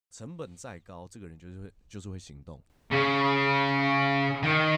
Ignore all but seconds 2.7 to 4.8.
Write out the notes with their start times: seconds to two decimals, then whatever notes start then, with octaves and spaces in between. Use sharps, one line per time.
2.91 C#3
4.43 D#3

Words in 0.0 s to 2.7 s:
成本再高，这个人就是会就是会行动。